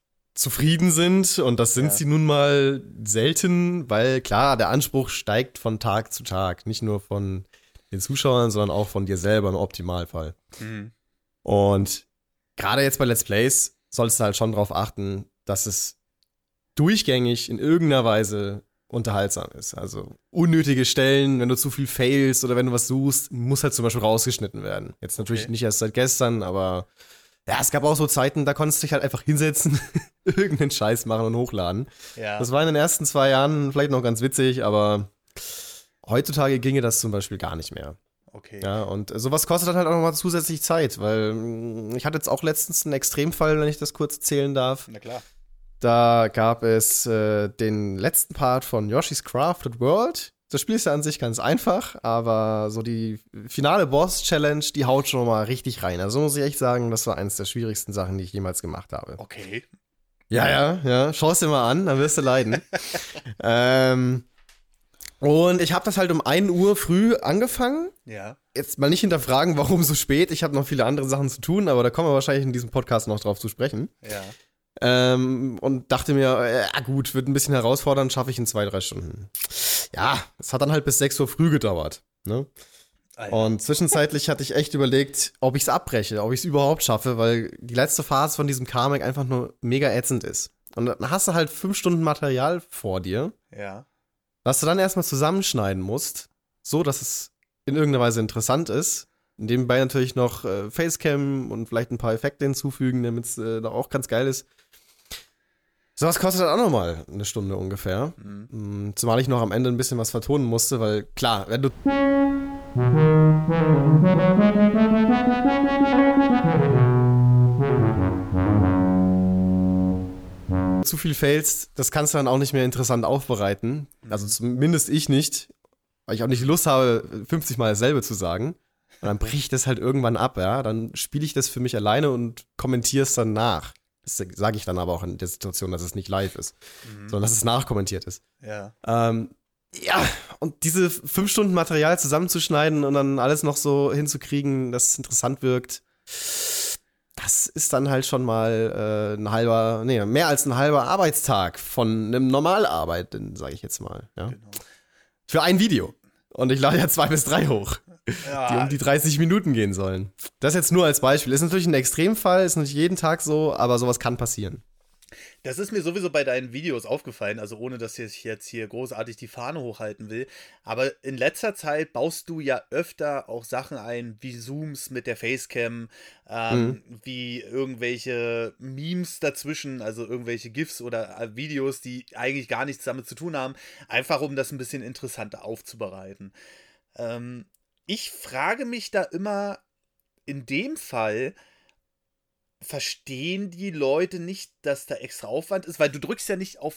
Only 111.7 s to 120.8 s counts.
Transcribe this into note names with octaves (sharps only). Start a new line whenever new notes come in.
C#4
B2
D#3
E3
D#3
C#3
D#3
F#3
E3
F#3
G#3
G#3
A3
A3
B3
B3
C#4
C#4
C#4
B3
C#4
C#4
B3
E3
D#3
C#3
B2
C#3
B2
A2
F#2
F#2
G#2
F#2
F#2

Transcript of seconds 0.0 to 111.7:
zufrieden sind und das sind ja. sie nun mal selten, weil klar, der Anspruch steigt von Tag zu Tag, nicht nur von den Zuschauern, sondern auch von dir selber im Optimalfall. Mhm. Und gerade jetzt bei Let's Plays sollst du halt schon darauf achten, dass es durchgängig in irgendeiner Weise unterhaltsam ist. Also unnötige Stellen, wenn du zu viel failst oder wenn du was suchst, muss halt zum Beispiel rausgeschnitten werden. Jetzt natürlich okay. nicht erst seit gestern, aber ja, es gab auch so Zeiten, da konntest du dich halt einfach hinsetzen, irgendeinen Scheiß machen und hochladen. Ja. Das war in den ersten zwei Jahren vielleicht noch ganz witzig, aber heutzutage ginge das zum Beispiel gar nicht mehr. Okay. Ja, und sowas kostet dann halt auch nochmal zusätzlich Zeit, weil mm, ich hatte jetzt auch letztens einen Extremfall, wenn ich das kurz erzählen darf. Na klar. Da gab es äh, den letzten Part von Yoshi's Crafted World. Das Spiel ist ja an sich ganz einfach, aber so die finale Boss-Challenge, die haut schon mal richtig rein. Also muss ich echt sagen, das war eines der schwierigsten Sachen, die ich jemals gemacht habe. Okay. Ja, ja, ja. Schau es dir mal an, dann wirst du leiden. ähm, und ich habe das halt um 1 Uhr früh angefangen. Ja. Jetzt mal nicht hinterfragen, warum so spät. Ich habe noch viele andere Sachen zu tun, aber da kommen wir wahrscheinlich in diesem Podcast noch drauf zu sprechen. Ja. Ähm, und dachte mir, ja äh, gut, wird ein bisschen herausfordernd, schaffe ich in zwei, drei Stunden. Ja, es hat dann halt bis sechs Uhr früh gedauert. Ne? Alter. Und zwischenzeitlich hatte ich echt überlegt, ob ich es abbreche, ob ich es überhaupt schaffe, weil die letzte Phase von diesem Comic einfach nur mega ätzend ist. Und dann hast du halt fünf Stunden Material vor dir. Ja. Was du dann erstmal zusammenschneiden musst, so dass es in irgendeiner Weise interessant ist. Nebenbei natürlich noch äh, Facecam und vielleicht ein paar Effekte hinzufügen, damit es äh, da auch ganz geil ist. Sowas kostet dann auch nochmal eine Stunde ungefähr. Mhm. Mm, zumal ich noch am Ende ein bisschen was vertonen musste, weil klar, wenn du